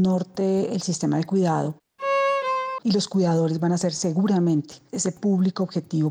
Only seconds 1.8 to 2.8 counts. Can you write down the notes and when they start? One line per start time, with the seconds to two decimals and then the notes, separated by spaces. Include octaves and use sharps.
2.02 C#5
2.45 C5